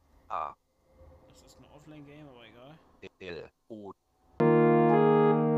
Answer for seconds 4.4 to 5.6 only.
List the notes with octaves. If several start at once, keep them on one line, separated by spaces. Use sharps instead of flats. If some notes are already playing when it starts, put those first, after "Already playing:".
Already playing: D#3 A#3 F4
G#4